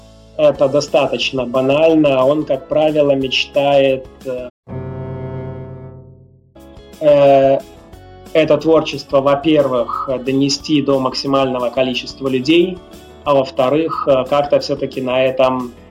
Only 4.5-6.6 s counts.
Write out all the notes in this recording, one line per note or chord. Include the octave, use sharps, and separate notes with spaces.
F#1 C3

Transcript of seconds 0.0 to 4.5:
это достаточно банально, он, как правило, мечтает